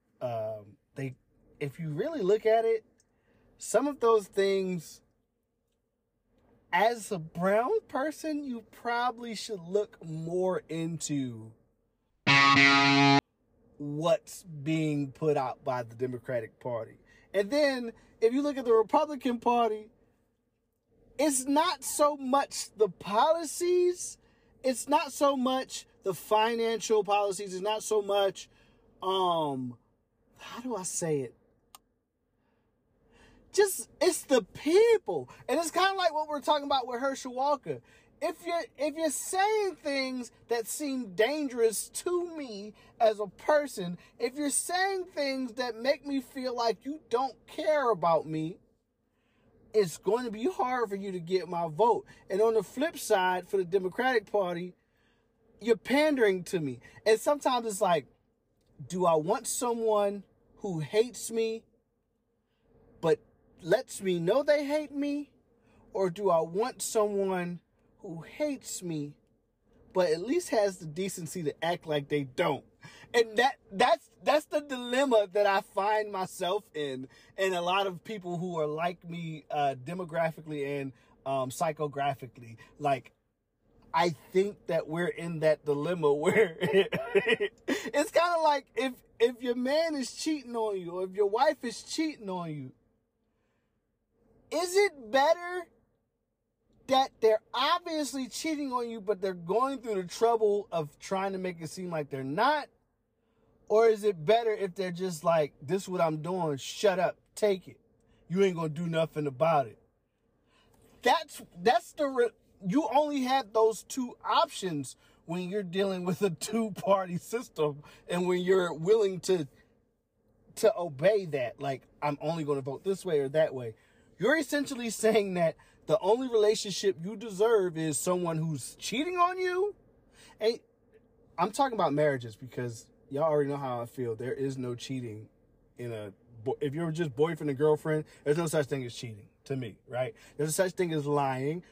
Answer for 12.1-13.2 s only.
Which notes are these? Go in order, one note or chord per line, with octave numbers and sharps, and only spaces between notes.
C#3
C#3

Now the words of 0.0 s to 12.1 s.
um, they. If you really look at it, some of those things as a brown person, you probably should look more into